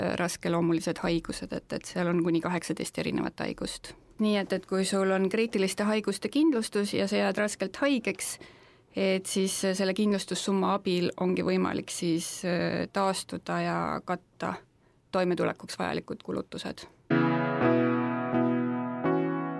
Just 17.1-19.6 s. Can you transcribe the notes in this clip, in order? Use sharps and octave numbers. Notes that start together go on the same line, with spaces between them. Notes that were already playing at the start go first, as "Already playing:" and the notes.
Already playing: C#3 E3 B3 E4
B2 B3 E4
B2 B3 E4
E3 C#4 F#4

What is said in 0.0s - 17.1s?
raskeloomulised haigused, et, et seal on kuni kaheksateist erinevat haigust nii et, et kui sul on kriitiliste haiguste kindlustus ja sa jääd raskelt haigeks, et siis selle kindlustussumma abil ongi võimalik siis äh, taastuda ja katta toimetulekuks vajalikud kulutused.